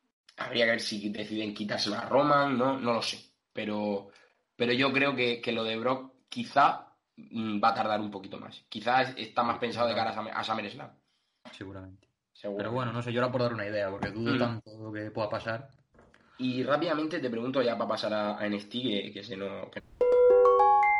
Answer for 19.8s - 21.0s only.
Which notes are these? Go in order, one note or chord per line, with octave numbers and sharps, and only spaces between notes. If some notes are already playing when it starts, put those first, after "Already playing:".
B4
B4
G4
C#6
G#5
C7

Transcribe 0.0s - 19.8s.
habría que ver si deciden quitárselo a Roman, no, no lo sé. Pero, pero yo creo que, que lo de Brock quizá va a tardar un poquito más. Quizás está más pensado de cara a, Summer- a SummerSlam. Seguramente. Seguro. Pero bueno, no sé, yo era por dar una idea, porque dudo Mm. tanto lo que pueda pasar. Y rápidamente te pregunto, ya para pasar a, a NXT, que, que, se no, que